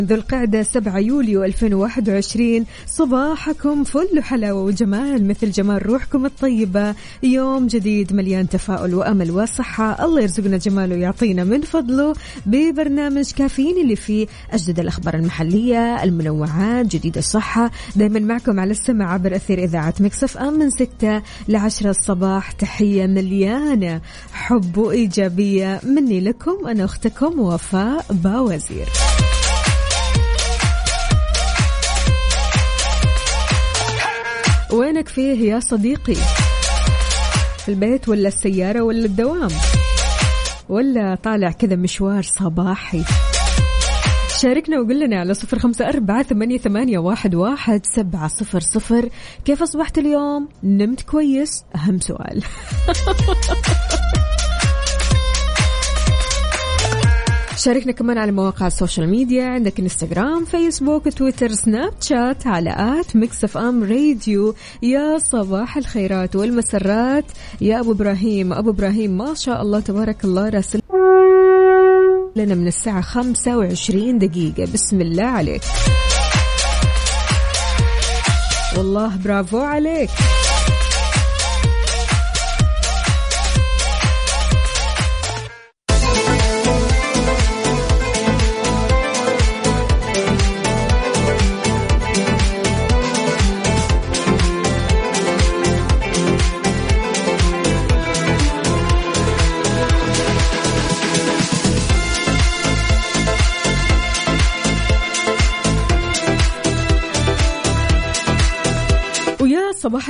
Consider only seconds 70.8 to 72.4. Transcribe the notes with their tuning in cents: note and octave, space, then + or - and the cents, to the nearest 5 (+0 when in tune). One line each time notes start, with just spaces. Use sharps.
F#4 +30